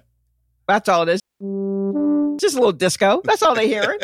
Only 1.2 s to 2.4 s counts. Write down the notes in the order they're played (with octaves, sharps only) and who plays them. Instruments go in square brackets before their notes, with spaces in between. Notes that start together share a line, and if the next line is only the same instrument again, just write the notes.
[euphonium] G3
D4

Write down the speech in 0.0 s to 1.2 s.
That's all it is.